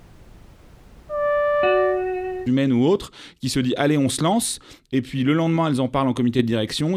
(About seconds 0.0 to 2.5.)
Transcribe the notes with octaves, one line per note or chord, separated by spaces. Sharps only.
D5
F#4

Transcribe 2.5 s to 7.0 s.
humaines ou autre qui se dit allez, on se lance. Et puis le lendemain, elles en parlent en comité de direction.